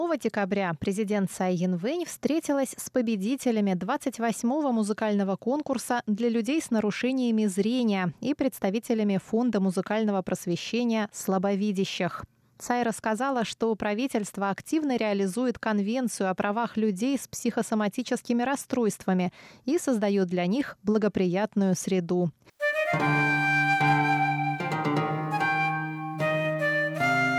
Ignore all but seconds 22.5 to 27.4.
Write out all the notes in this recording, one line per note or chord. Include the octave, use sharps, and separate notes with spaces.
D5
D#5
F5
D#3
D3 G5
D3
F3
D#3
D3
D#3
G#5
D#3 G5
D#3 D#5
D5
D#5
C3 F5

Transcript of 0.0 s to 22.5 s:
декабря президент Цай Янвэнь встретилась с победителями 28-го музыкального конкурса для людей с нарушениями зрения и представителями Фонда музыкального просвещения слабовидящих. Цай рассказала, что правительство активно реализует Конвенцию о правах людей с психосоматическими расстройствами и создает для них благоприятную среду.